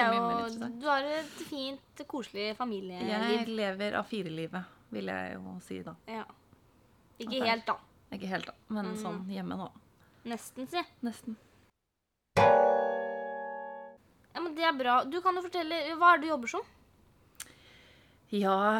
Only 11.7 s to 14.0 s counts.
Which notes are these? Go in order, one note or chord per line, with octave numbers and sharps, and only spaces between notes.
G3 A#3 B4 C#5 G#5 A5